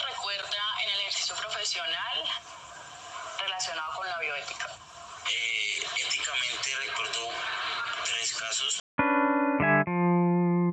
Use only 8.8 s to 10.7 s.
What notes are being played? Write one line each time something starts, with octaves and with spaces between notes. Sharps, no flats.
C#4 D4 B4
D3 G3 E5 G#5
F3